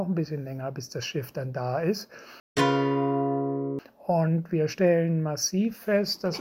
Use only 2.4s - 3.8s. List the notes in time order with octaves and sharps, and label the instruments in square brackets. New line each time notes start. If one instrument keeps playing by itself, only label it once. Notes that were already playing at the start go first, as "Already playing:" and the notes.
[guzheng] C#3 F4 B4